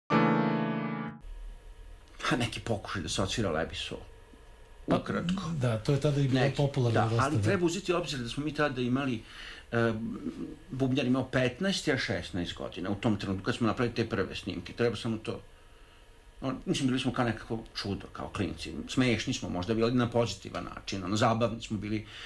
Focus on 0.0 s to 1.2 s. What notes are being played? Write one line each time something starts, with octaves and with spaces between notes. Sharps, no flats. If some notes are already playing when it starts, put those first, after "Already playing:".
C#3 E3 A3 A#3 D4 D6